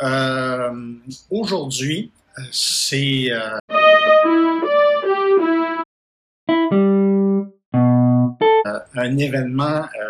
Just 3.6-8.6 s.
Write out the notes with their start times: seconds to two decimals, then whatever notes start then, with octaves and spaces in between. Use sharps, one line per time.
3.73 D#5
4.24 E4
4.66 D5
5.07 G4
5.41 E4
6.49 E4
6.72 G3
7.74 B2
8.42 A4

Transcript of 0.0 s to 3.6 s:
Euh, Aujourd'hui, euh, c'est